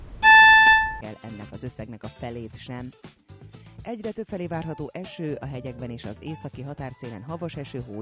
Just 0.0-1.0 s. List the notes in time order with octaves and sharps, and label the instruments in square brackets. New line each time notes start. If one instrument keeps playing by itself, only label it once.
[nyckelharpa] A5